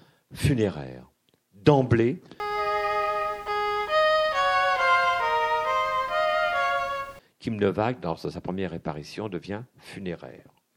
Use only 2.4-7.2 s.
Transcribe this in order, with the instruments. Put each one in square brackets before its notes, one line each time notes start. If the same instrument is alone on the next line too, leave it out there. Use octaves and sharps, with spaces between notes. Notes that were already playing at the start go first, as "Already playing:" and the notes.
Already playing: [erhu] G#4
[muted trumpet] D#5
[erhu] G#4
D#5
[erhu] C#5 [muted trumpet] F#5
[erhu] C5 [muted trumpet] F5
[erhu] A#4 [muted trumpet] D#5
[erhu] C5
[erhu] D#5 [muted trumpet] F5
[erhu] C#5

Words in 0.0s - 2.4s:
funéraire. D'emblée,